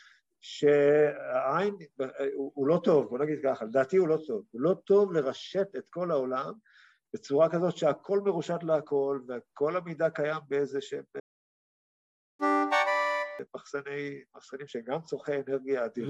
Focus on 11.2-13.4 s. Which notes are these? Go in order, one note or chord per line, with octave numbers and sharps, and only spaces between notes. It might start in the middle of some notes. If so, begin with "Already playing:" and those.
D4 G4
D5 F#5 G5 A5 A#5 C#6
D5 B5